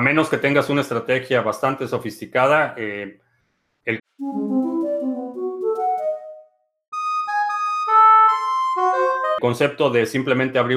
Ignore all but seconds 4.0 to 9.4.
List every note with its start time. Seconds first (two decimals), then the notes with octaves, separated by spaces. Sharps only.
4.20 C#4
4.34 G#3
4.49 C4
4.63 E4
4.82 D5
5.01 C4
5.13 B3
5.35 F#4
5.62 A4
5.77 F#5
5.99 D#5
6.93 D#6
7.28 G#5
7.49 D#6
7.88 A4
8.28 C6
8.77 F#4
8.93 C5
9.24 D#5